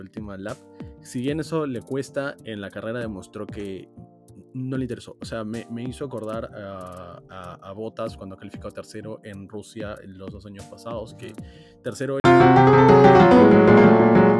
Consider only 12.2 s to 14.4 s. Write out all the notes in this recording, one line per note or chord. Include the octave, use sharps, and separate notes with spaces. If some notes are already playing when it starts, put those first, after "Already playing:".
C3 F4
C3 F#4
C3 G4
G#4
C3
A4
F#3 G#4
F#3 G4
F#4
F#3 F4
B3
A2 G#3
F#3 G#3
A#2 G#3
A#3
F#3 A3
A#2
F#3 G#3